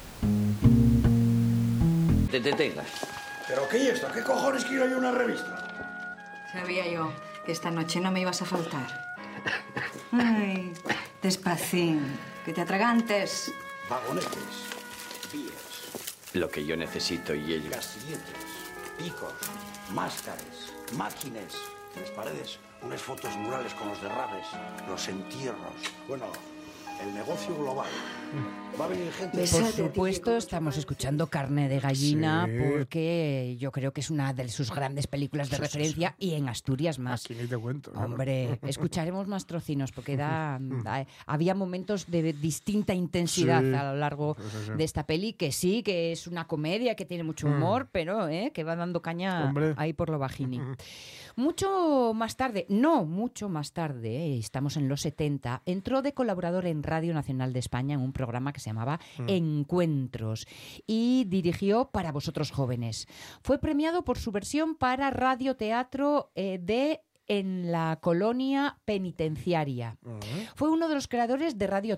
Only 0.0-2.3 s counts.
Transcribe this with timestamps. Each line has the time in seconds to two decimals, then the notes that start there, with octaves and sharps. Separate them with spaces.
0.23 G#2
0.62 C2 A#2
1.04 A#2 F#3
1.81 E3
2.09 E1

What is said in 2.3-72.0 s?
te detengas. ¿Pero qué es esto? ¿Qué cojones quiero yo una revista? Sabía yo que esta noche no me ibas a faltar. Ay, despacín, que te atragantes. Vagonetes, vías, Lo que yo necesito y ellos. casilletes, picos, máscaras, máquines. En las paredes, unas fotos murales con los derrames, los entierros. Bueno, el negocio global. Va a venir gente... Por supuesto, estamos escuchando Carne de Gallina Sí. porque yo creo que es una de sus grandes películas de referencia y en Asturias más. Aquí ni te cuento. claro. Hombre, escucharemos más trocinos porque da, da- había momentos de distinta intensidad Sí. a lo largo de esta peli, que sí, que es una comedia, que tiene mucho humor, pero eh, que va dando caña Hombre. ahí por lo bajini. Mucho más tarde, no, mucho más tarde, eh, estamos en los 70, entró de colaborador en Radio Nacional de España en un programa que se llamaba Encuentros y dirigió Para vosotros jóvenes. Fue premiado por su versión para radioteatro eh, de en la colonia penitenciaria. Fue uno de los creadores de Radio